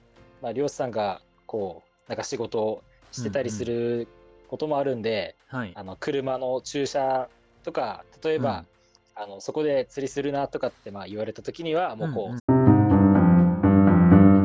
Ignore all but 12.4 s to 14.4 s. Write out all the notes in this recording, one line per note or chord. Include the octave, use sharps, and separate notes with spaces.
C3
G#2
G2
F2
G2
F2
G2